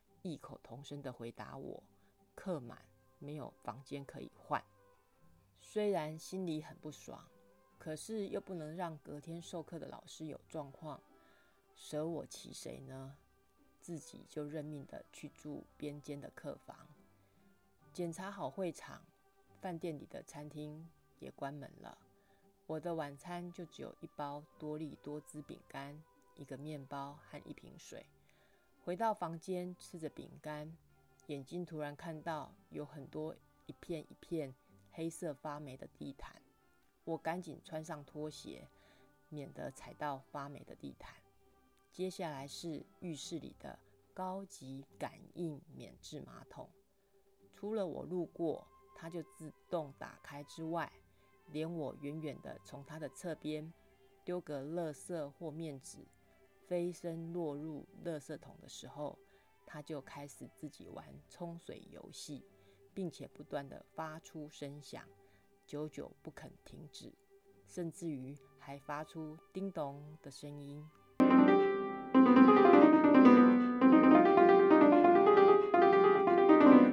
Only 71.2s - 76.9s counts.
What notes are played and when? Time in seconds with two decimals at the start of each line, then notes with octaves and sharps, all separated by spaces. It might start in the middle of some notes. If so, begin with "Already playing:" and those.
Already playing: C4 D4 D#4
71.30 C4
71.38 D4
71.48 G4
72.14 C4
72.26 B3
72.36 C4
72.48 G#4
72.56 G4
72.65 F4
72.73 D4
72.82 D#4
72.93 D#4
73.04 D4
73.14 C4
73.25 B3
73.37 B3
73.81 C4
73.92 D#4
74.03 C4
74.11 D#4
74.15 F4
74.25 G4
74.37 F4
74.49 G4
74.59 G4
74.71 D#4
74.81 D4
74.92 F4
75.04 F4
75.15 G4
75.26 G#4
75.37 G4
75.48 G#4
75.74 F4
75.82 G4
75.93 G4
76.04 G#4
76.15 G4
76.27 F4
76.38 G4
76.49 D#4
76.60 D4
76.66 C4
76.72 B3